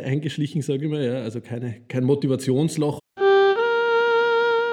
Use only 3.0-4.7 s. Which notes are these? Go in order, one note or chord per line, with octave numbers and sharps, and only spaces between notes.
G4
A#4